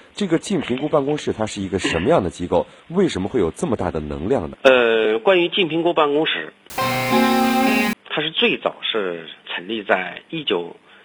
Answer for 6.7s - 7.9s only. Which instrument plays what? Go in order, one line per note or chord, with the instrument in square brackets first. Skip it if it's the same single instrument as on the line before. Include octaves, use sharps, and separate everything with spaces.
[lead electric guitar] B2 C5
[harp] A#3 F#4 G#5 [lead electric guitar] C4
[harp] D#6 G6
[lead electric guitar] G#3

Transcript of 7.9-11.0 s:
它是最早是成立在一九